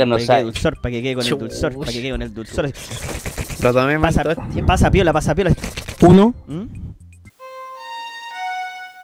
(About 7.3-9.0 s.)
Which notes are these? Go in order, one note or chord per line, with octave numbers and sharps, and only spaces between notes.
C5
A#5
F#5